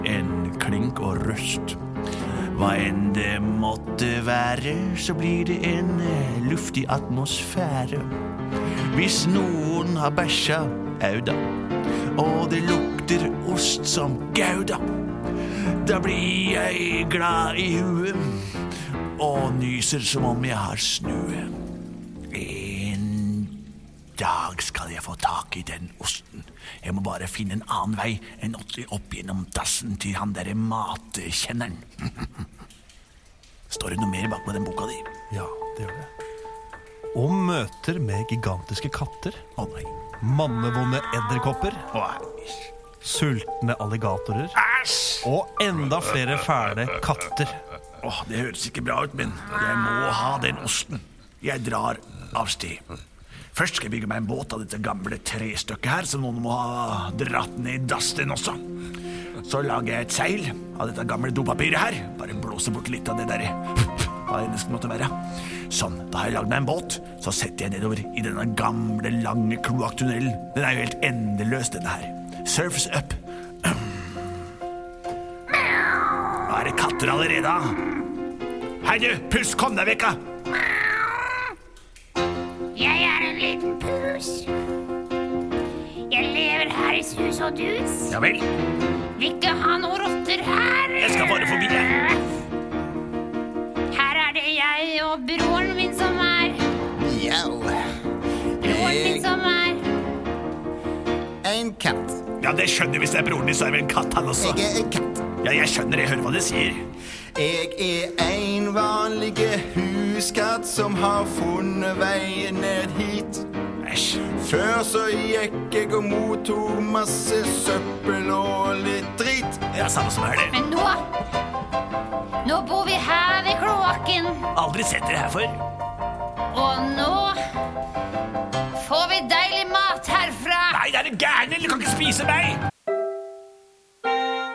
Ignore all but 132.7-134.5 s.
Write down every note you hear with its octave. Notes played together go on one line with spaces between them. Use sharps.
G4 E5
C4 A#4 G5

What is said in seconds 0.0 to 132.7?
enn klink og røst. Hva enn det måtte være, så blir det en luftig atmosfære. Hvis noen har bæsja auda, og det lukter ost som gouda, da blir jeg glad i huet og nyser som om jeg har snue. Dag skal jeg få tak i den osten. Jeg må bare finne en annen vei enn opp gjennom dassen til han derre matkjenneren. Står det noe mer bak med den boka di? Ja, det gjør det. Og møter med gigantiske katter, Å nei. mannevonde edderkopper, æsj. sultne alligatorer og enda flere fæle katter. Åh, det høres ikke bra ut, men jeg må ha den osten. Jeg drar av sted. Først skal jeg bygge meg en båt av dette gamle trestykket her, som noen må ha dratt ned i dassen også. Så lager jeg et seil av dette gamle dopapiret her. Bare blåser bort litt av det der hva det måtte være. Sånn, da har jeg lagd meg en båt. Så setter jeg nedover i denne gamle, lange kloakktunnelen. Den er jo helt endeløs, denne her. Surfs up. Nå er det katter allerede. Hei du, puss, kom deg vekk, liten pus. Jeg lever her i sus og dus. Ja vel, Vil ikke ha noen rotter her. jeg skal bare forbi. Her er det jeg og broren min som er. Jau. Broren min som er. En katt. Ja, det skjønner hvis det er broren din, så er vel en katt han også. Jeg er en katt. Ja, jeg skjønner, jeg hører hva de sier. Jeg er en vanlig huskatt som har funnet veien ned hit. Før så gikk jeg og mottok masse søppel og litt drit. Ja, samme som er det. Men nå Nå bor vi her ved kloakken. Aldri sett dere her før. Og nå får vi deilig mat herfra. Nei, det er det gærne! Du kan ikke spise meg!